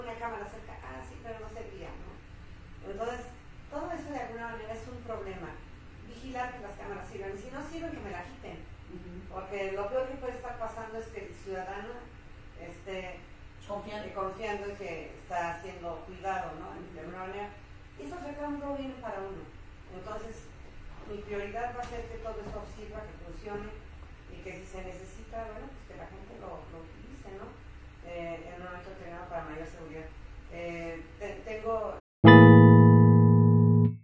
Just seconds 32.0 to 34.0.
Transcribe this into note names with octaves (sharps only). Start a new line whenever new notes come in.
A2 E3 A#3 G#4 B5 A6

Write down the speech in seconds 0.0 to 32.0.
una cámara cerca, ah, sí, pero no servía, ¿no? Entonces, todo eso de alguna manera es un problema. Vigilar que las cámaras sirvan. Y si no sirven, que me la quiten. Porque lo peor que puede estar pasando es que el ciudadano esté confiando, confiando en que está siendo cuidado, ¿no? De alguna manera. Y eso será un bien para uno. Entonces, mi prioridad va a ser que todo esto sirva, que funcione y que si se necesita, bueno, pues que la gente lo, utilice, ¿no? Eh, en un momento determinado para mayor seguridad. Eh, tengo